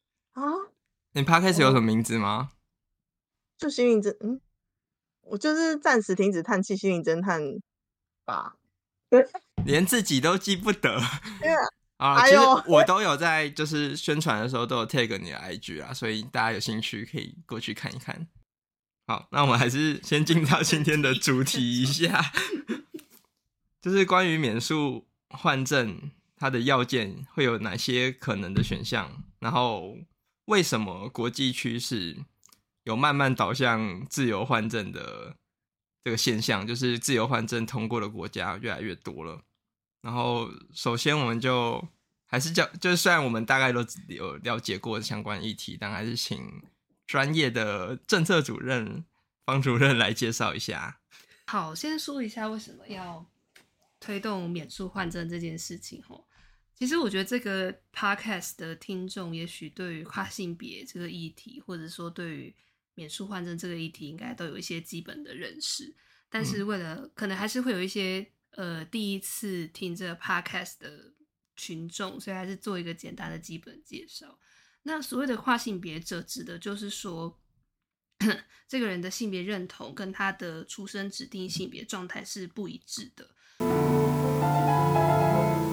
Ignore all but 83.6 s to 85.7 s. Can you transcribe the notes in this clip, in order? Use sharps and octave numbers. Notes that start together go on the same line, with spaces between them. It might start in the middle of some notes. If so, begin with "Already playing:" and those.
Already playing: F2 B2 A3 B5
D3
A3
A3
C4
D3 F5 A5
F5 A5
D3
G#5 B5
F2
F2 E5 G#5
F2 F5 A5
E5 G#5
G#3 A4 C5
E3